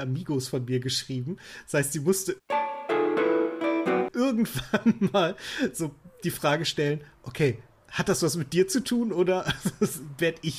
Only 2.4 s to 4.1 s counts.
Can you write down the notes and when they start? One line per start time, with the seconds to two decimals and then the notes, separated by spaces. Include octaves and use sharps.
2.50 C#5 D5 A5
2.89 D#4 F4 G#4 A4 E5
3.17 E4 F4 A4 B4 C#5
3.61 E4 D5
3.86 F#2 B3 C4 F#4 D5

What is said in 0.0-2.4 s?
Amigos von mir geschrieben? Das heißt, sie musste